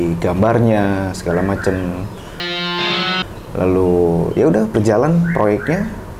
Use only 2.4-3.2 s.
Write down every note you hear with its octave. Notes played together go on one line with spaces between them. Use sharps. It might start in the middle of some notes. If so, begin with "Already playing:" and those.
Already playing: F3
G#3
F#3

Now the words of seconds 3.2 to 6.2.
Lalu ya udah berjalan proyeknya.